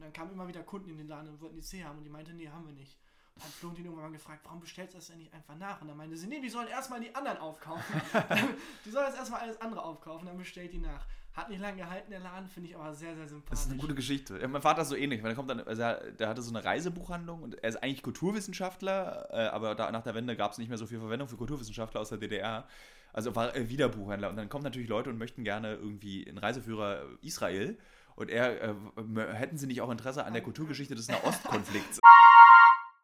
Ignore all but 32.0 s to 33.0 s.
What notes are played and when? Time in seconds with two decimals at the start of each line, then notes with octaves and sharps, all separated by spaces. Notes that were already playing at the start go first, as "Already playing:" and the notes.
32.03 A#5 C6 C#6 F6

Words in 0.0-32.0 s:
Und dann kamen immer wieder Kunden in den Laden und wollten die CD haben und die meinte, nee, haben wir nicht. Hat Florentin irgendwann mal gefragt, warum bestellst du das denn nicht einfach nach? Und dann meinte sie, nee, die sollen erstmal die anderen aufkaufen. die sollen jetzt erstmal alles andere aufkaufen, dann bestellt die nach. Hat nicht lange gehalten, der Laden, finde ich aber sehr, sehr sympathisch. Das ist eine gute Geschichte. Ja, mein Vater ist so ähnlich, weil er kommt dann, also er, der hatte so eine Reisebuchhandlung und er ist eigentlich Kulturwissenschaftler, äh, aber da, nach der Wende gab es nicht mehr so viel Verwendung für Kulturwissenschaftler aus der DDR. Also war er wieder Buchhändler und dann kommen natürlich Leute und möchten gerne irgendwie einen Reiseführer Israel und er, äh, m- hätten sie nicht auch Interesse an der Kulturgeschichte des Nahostkonflikts?